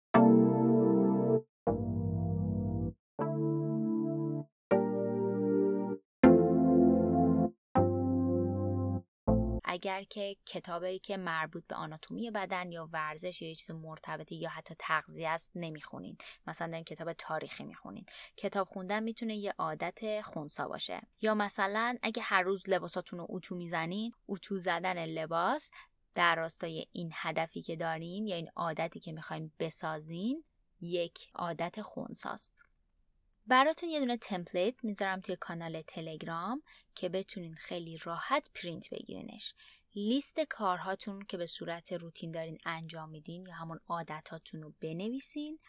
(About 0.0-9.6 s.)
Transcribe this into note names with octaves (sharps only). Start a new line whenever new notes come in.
C3 G3 A#3 E4 A4
A1 G2 E3 A#3
D3 A3 E4
A#2 G3 D4 G4 A#4
F2 E3 A3 C4 F4
G2 F3 C4
A#1 A2 F3 A3 C4